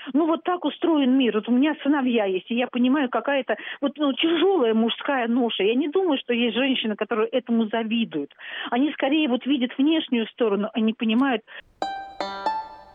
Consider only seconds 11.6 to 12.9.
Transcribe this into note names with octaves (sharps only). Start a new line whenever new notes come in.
G5
G3
A5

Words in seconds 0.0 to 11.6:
Ну вот так устроен мир. Вот у меня сыновья есть, и я понимаю, какая-то вот ну, тяжелая мужская ноша. Я не думаю, что есть женщины, которые этому завидуют. Они скорее вот видят внешнюю сторону, они понимают